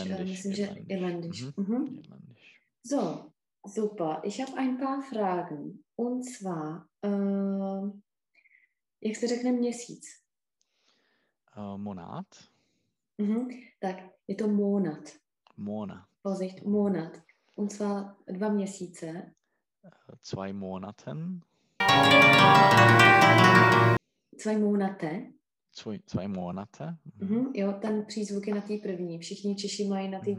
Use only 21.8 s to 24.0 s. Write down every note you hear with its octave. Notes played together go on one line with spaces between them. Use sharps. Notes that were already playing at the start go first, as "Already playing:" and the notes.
Already playing: G3 A#4
C#3 C#5
C#3 C#5
D5
A#3
C#5
G3
A#3 E5
A#2
F#4
A#2
G4
A#2
A#2 E4
F#3
F#4
A#3
A#2